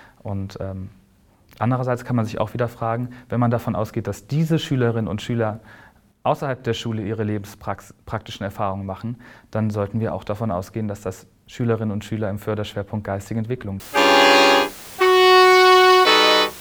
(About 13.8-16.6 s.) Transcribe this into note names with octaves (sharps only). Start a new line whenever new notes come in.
G2 C#4 F4 G4 G#4
F#4
G3 D#4 F#4 A4 B4 D#5